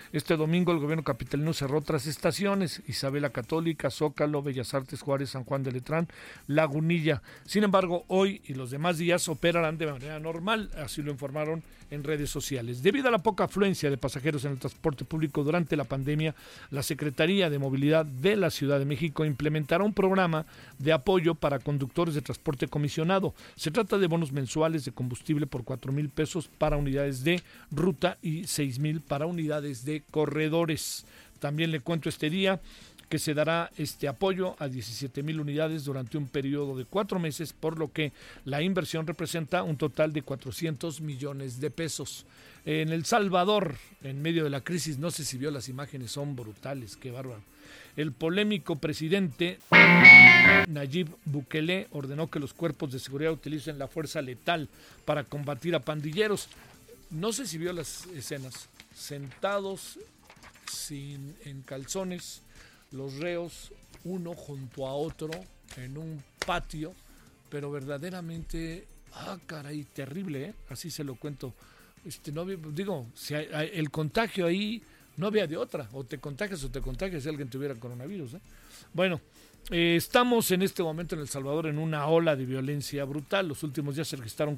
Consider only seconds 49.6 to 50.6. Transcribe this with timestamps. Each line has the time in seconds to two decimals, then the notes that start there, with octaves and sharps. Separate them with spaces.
49.72 F3 G3 A#3 D4 D#4
49.85 F3
50.00 B2 F#3 F#5
50.27 F4
50.45 F#2 G3